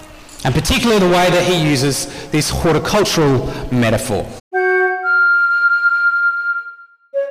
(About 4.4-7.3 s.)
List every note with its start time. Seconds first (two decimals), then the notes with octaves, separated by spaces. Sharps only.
4.52 F#4 F#5 G6
5.03 F6
7.14 C#5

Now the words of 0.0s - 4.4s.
And particularly the way that he uses this horticultural metaphor.